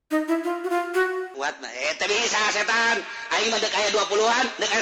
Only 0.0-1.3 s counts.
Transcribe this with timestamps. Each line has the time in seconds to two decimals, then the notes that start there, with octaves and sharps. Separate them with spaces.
0.11 D#4
0.28 E4
0.44 F4
0.64 F#4
0.70 F4
0.94 F#4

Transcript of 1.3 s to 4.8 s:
kuat nah, eh, setan. Kayak 20-an dengan